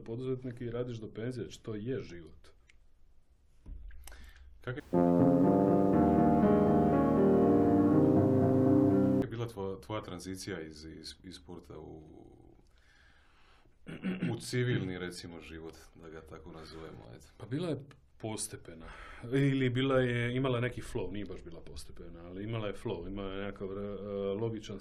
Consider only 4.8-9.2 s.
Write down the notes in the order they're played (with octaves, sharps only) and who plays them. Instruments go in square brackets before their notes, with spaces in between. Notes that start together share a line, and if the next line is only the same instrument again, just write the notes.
[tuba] F2 [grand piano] F3
[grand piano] C#3
[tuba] G2 [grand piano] F3
[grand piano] F3
D#2
D#2
[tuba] G2 [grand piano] G#3
[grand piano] D#2
[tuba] A#2 [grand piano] C#4
[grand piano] G3
G2
G2
[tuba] C3 [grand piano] D#3
[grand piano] G#1
G#1
G2
[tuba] C3 [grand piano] G3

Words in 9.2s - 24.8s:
je bila tvoja, tvoja tranzicija iz, iz, iz sporta u, u civilni, recimo, život, da ga tako nazovemo? Ajde. Pa bila je postepena. Ili bila je, imala neki flow, nije baš bila postepena, ali imala je flow, imala je nekakav uh, logičan